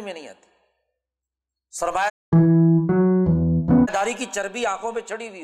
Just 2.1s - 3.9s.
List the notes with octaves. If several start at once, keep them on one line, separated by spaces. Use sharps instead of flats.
E3
F#3
E2
E2 C#3 B3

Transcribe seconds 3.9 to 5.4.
داری کی چربی آنکھوں پہ چڑھی ہوئی